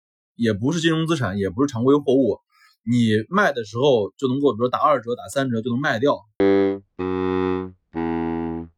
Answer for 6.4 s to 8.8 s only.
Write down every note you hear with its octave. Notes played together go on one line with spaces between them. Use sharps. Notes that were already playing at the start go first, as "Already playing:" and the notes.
Already playing: G2
F#2
E2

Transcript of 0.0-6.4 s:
也不是金融资产，也不是常规货物。你卖的时候就能够，比如打二折、打三折就能卖掉，